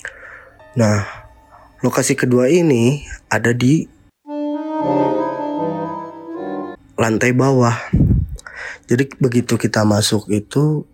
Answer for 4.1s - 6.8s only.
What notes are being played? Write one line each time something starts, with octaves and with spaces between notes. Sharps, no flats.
D4
D#4
D#2 C#3 F3 D4
D#4
E4
D4
G2 E3 D#4
E4
E4
G2 D#3 F#3 F4
F4